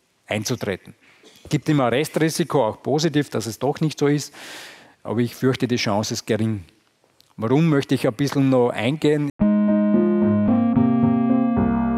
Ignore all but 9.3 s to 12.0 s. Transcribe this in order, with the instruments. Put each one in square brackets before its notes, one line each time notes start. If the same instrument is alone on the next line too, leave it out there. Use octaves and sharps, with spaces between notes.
[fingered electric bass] G#3 [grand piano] D#4
[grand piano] D#4
F3
G#2
[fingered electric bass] A#3 [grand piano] C4
[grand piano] C3 [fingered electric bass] A#3
[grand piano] C3
C4
C2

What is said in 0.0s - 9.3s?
einzutreten. Es gibt immer Restrisiko, auch positiv, dass es doch nicht so ist, aber ich fürchte, die Chance ist gering. Warum möchte ich ein bisschen noch eingehen?